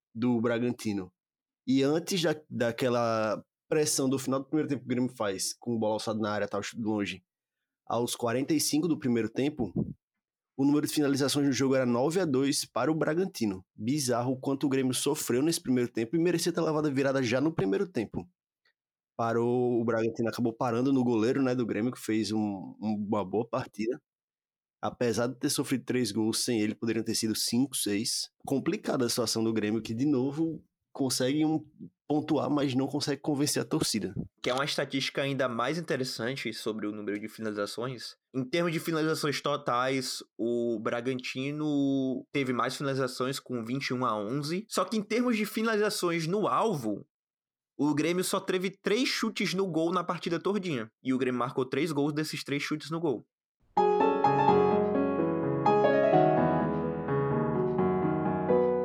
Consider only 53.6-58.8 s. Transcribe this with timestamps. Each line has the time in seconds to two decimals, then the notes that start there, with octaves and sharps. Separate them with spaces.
53.77 F#3 G#4 G#5
54.00 C#4 A4 A5
54.24 C#3 G#4 G#5
54.39 A5
54.48 F#2 G#4 G#5
54.71 G#3
54.95 C#4
55.19 E3
55.43 C#3
55.65 G#3 G#4 G#5
55.84 C#5
55.89 C#4 D#5
56.03 E5
56.12 D#3 F#4 F#5
56.37 E2
56.60 G#3
56.83 B3
57.08 C#3
57.31 D#2
57.54 F#3
57.78 F#2
58.02 D#3
58.25 F#2
58.49 F#3 B3 B4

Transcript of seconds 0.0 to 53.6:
do Bragantino. E antes da, daquela pressão do final do primeiro tempo que o Grêmio faz, com bola alçada na área, tá longe, aos 45 do primeiro tempo, o número de finalizações no jogo era 9 a 2 para o Bragantino. Bizarro o quanto o Grêmio sofreu nesse primeiro tempo e merecia ter levado a virada já no primeiro tempo. Parou, o Bragantino acabou parando no goleiro né, do Grêmio, que fez um, uma boa partida. Apesar de ter sofrido três gols sem ele, poderiam ter sido cinco, seis. Complicada a situação do Grêmio, que de novo consegue um pontuar, mas não consegue convencer a torcida. Que é uma estatística ainda mais interessante sobre o número de finalizações. Em termos de finalizações totais, o Bragantino teve mais finalizações com 21 a 11. Só que em termos de finalizações no alvo, o Grêmio só teve três chutes no gol na partida todinha. E o Grêmio marcou três gols desses três chutes no gol.